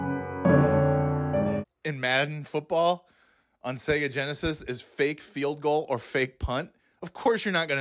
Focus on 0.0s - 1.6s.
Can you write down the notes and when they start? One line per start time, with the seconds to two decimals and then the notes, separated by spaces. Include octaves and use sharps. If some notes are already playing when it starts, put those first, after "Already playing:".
Already playing: F#2 C#3 B4
0.45 F2 D3 C#5
1.33 G#2 D5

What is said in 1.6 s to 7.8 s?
in Madden football on Sega Genesis is fake field goal or fake punt, Of course, you're not going